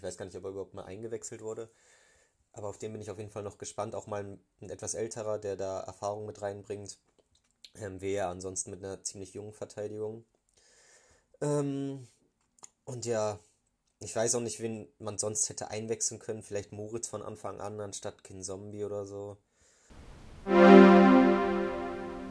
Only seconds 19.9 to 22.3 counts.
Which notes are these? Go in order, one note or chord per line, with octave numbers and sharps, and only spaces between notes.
G3 C4 F4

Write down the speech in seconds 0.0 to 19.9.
Ich weiß gar nicht, ob er überhaupt mal eingewechselt wurde. Aber auf den bin ich auf jeden Fall noch gespannt. Auch mal ein, ein etwas älterer, der da Erfahrung mit reinbringt. Ähm, wäre ja ansonsten mit einer ziemlich jungen Verteidigung. Ähm, und ja, ich weiß auch nicht, wen man sonst hätte einwechseln können. Vielleicht Moritz von Anfang an anstatt Kin Zombie oder so.